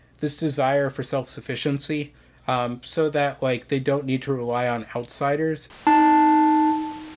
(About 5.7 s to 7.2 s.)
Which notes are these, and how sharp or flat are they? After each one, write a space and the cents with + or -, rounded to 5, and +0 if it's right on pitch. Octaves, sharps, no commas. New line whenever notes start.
D#4 +0 A5 +0